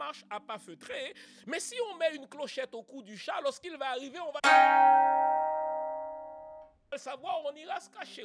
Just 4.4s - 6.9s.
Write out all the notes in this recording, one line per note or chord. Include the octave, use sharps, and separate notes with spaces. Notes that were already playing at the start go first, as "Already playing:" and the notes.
C#4 D#4 G5